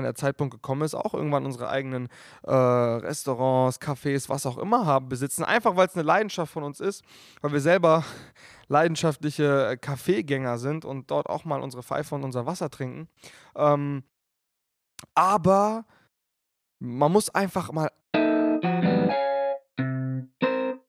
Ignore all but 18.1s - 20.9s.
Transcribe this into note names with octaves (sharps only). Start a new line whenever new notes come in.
A#3 D#4 A4 E5
F3 F#4
F2 G#2 D#3 F#3 G3 B3
C#5 F5 G#5
C3
C4 A#4 C5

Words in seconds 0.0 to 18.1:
der Zeitpunkt gekommen ist, auch irgendwann unsere eigenen äh, Restaurants, Cafés, was auch immer haben, besitzen. Einfach weil es eine Leidenschaft von uns ist, weil wir selber leidenschaftliche Kaffeegänger sind und dort auch mal unsere Pfeife und unser Wasser trinken. Ähm, aber man muss einfach mal